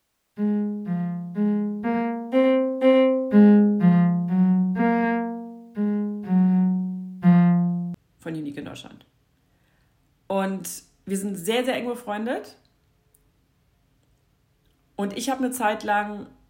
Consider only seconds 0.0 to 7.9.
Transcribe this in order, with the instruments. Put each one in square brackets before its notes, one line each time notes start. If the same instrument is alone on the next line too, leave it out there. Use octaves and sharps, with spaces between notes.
[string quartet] G#3
F3
G#3
A#3
C4
C4
G#3
F3
F#3
A#3
G#3
F#3
F3